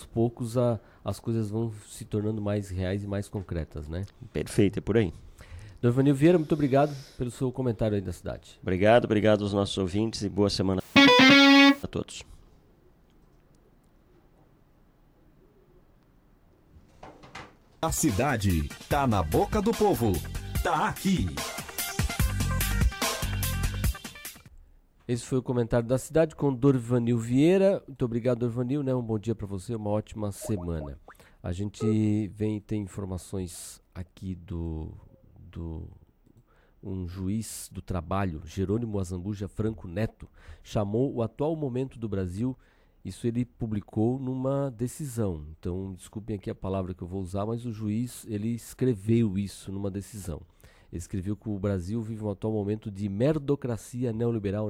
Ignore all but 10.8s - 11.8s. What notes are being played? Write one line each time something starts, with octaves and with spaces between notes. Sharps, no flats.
C#4
B4
C4
C#4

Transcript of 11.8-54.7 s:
a todos. A cidade tá na boca do povo. Tá aqui. Esse foi o comentário da cidade com Dorvanil Vieira. Muito obrigado, Dorvanil. Né? Um bom dia para você, uma ótima semana. A gente vem tem informações aqui do, do um juiz do trabalho, Jerônimo Azambuja Franco Neto, chamou o atual momento do Brasil. Isso ele publicou numa decisão. Então, desculpem aqui a palavra que eu vou usar, mas o juiz ele escreveu isso numa decisão escreveu que o Brasil vive um atual momento de merdocracia neoliberal